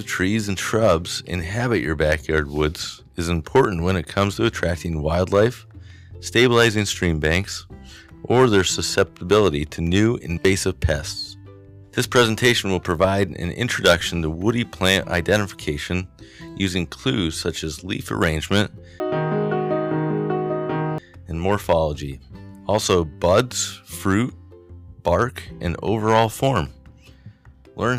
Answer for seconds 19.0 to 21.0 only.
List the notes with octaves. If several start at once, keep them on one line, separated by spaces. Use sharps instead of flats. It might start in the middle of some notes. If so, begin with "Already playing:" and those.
Already playing: D#4 F#4
D#3
G#3
F#4
D#4
D#3
G#3
F#4
D#4
D#3